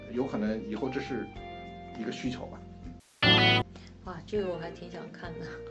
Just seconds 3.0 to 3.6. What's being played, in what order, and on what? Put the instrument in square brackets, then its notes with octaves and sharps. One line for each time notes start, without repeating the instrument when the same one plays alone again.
[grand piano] A1 A2 F#3 [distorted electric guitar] D4
[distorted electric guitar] B3